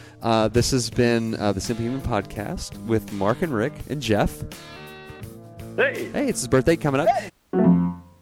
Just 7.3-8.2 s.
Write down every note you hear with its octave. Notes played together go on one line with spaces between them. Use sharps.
F#3
A3
F2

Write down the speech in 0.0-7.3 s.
Uh, this has been uh, the Simply Human podcast with Mark and Rick and Jeff. Hey. Hey, it's his birthday coming up.